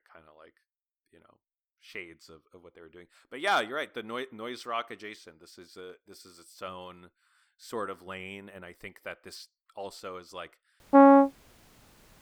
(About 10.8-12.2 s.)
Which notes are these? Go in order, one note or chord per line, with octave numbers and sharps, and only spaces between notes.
C#4